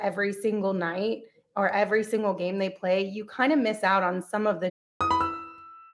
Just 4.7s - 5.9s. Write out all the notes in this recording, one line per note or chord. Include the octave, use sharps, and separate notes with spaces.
D#6
B5
E6